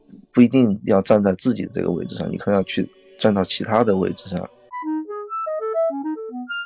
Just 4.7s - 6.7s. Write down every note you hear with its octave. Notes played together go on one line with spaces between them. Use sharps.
B5
D#4
G#4
E6
D#5
A4
E5
C#4
D#4
A4
B3
F6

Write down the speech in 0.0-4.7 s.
不一定要站在自己的这个位置上，你可能要去站到其他的位置上，